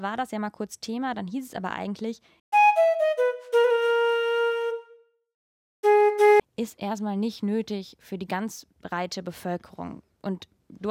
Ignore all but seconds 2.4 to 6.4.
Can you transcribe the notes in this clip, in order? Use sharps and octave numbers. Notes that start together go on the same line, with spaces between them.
G#5
E5
D#5
B4
A#4
B4
A#4
G#4
G#4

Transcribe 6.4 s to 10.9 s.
ist erstmal nicht nötig für die ganz breite Bevölkerung. Und du